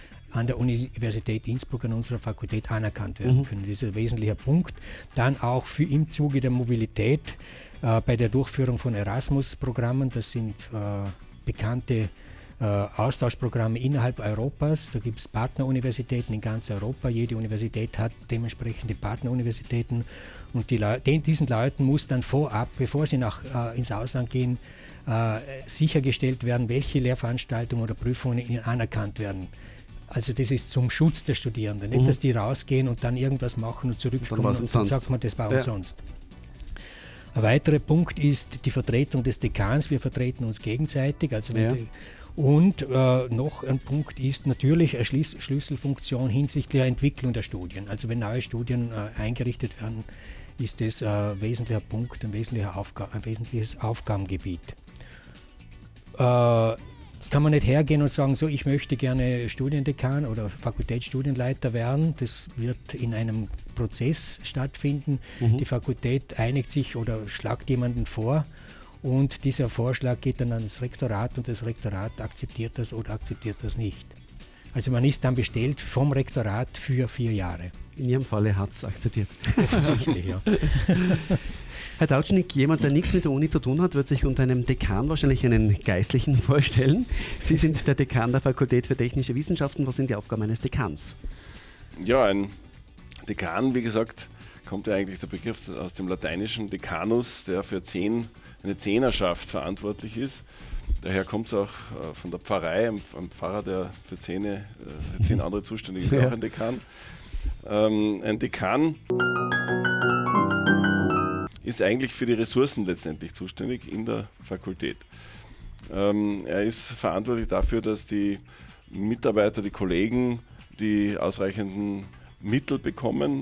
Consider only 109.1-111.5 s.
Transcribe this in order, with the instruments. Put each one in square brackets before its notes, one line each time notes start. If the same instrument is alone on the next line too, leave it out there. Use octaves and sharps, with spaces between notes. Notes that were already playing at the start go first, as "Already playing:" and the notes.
Already playing: [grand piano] B2 F#3
F6
B2 F#3 D#6
G#6
B2 F#3 G#6
F#6
B2 F#3 F6
E6
C#6
G2 E3 G3 C6
F6
G2 E3 G3 G6
F#6
F#2 D#3 F#3
E6
D#6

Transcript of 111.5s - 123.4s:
ist eigentlich für die Ressourcen letztendlich zuständig in der Fakultät. Ähm, er ist verantwortlich dafür, dass die Mitarbeiter, die Kollegen die ausreichenden Mittel bekommen.